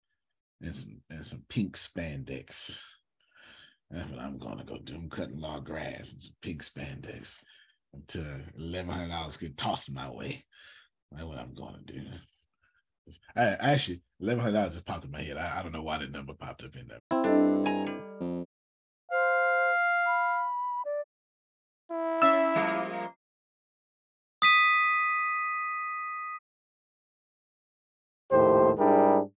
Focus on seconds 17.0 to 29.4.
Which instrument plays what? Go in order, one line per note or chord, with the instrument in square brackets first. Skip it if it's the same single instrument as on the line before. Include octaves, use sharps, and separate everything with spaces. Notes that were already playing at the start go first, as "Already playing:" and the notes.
[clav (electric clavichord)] C4 E4
[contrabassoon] G2 [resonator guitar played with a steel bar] D4 [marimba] A4 D#5
[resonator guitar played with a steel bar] G#5 A#5
G3
[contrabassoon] F2
[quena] C5 [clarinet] F5
[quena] B5
D5
[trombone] E4
[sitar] C#4 E5 [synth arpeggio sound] E6
[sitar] F3 G3 A#3
[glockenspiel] D#6 B6 D#7
[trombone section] A#1 D#2 A2 G4 C5
G#2 G3 D4 E4 G#4 A#4